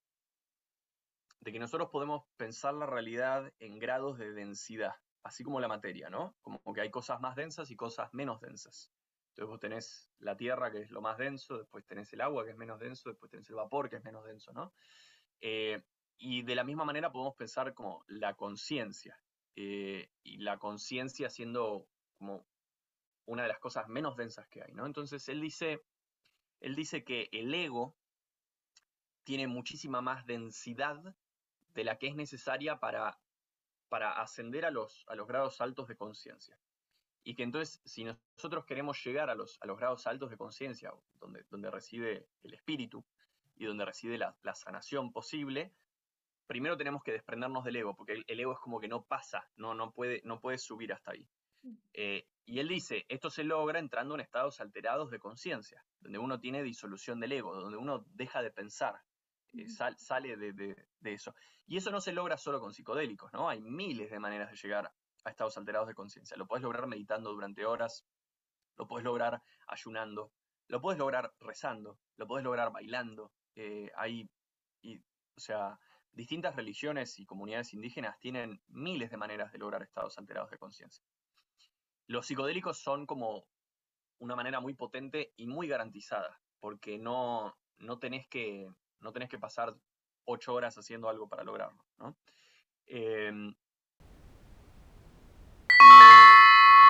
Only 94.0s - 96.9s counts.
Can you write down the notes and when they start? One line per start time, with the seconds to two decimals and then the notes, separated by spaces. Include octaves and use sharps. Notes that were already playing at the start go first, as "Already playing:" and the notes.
95.70 B6
95.80 C#6
95.90 E6
96.00 A6
96.11 C7